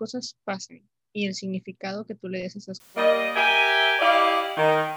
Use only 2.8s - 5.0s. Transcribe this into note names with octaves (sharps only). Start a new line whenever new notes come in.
G3 A#3 D#5
G4 A#4 E5 G5 G#5
E4 G4 D5 D#5 F5
D#3